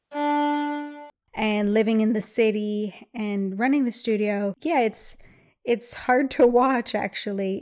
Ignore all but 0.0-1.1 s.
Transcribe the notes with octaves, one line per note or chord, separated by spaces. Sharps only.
D4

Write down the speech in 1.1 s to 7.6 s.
And living in the city and running the studio, yeah, it's it's hard to watch, actually.